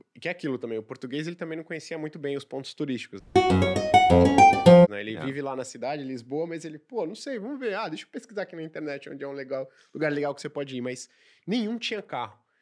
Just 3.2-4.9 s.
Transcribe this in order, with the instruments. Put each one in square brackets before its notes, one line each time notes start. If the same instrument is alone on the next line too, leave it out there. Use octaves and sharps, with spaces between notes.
[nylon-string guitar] F#4
F#2
C#5
D#5
F#5
F2
C#4
G5
D5
F3